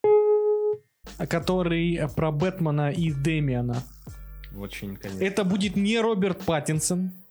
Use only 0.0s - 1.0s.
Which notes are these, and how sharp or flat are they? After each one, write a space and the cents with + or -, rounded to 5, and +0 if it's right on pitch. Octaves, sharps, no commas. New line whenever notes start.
G#4 +25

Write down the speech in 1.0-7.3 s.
Который про Бэтмена и Дэмиана. Очень, конечно. Это будет не Роберт Паттинсон.